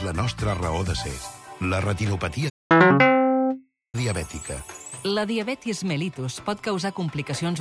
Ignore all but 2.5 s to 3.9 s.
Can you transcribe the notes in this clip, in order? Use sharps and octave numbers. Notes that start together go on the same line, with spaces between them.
E3
F#3
C#3
C4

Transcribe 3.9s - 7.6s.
diabètica. La diabetis mellitus pot causar complicacions